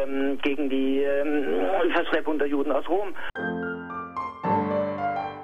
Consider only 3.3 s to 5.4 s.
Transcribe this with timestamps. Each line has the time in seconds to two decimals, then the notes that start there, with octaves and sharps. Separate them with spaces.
3.35 F2 F3 A3 C4 G6
3.63 F6
3.90 D6
4.17 C6
4.43 G1 G2 D3 A3 A5
4.71 D5
4.98 F5
5.16 G5